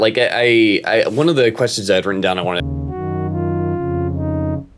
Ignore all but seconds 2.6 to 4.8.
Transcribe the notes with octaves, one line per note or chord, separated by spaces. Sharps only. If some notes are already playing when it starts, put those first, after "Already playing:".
Already playing: D#2 C#3
F#2 D#3 F#4
F4
F2 C#3
D#4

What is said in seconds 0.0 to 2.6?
like I, I, I one of the questions I'd written down I wanted